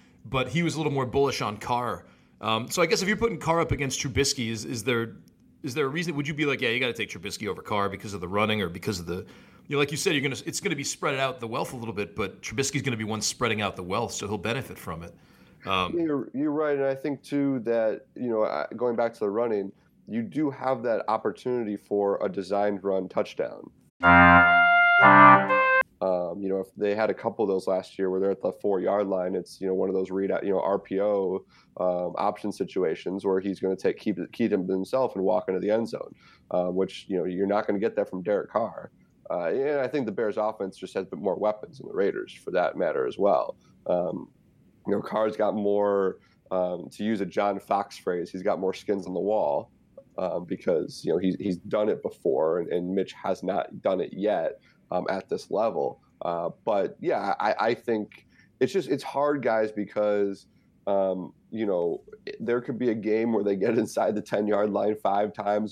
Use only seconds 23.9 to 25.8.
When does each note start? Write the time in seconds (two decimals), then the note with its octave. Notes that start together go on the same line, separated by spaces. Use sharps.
24.03 F2 F3 C4 F5
25.01 C3 G3 D4
25.49 C5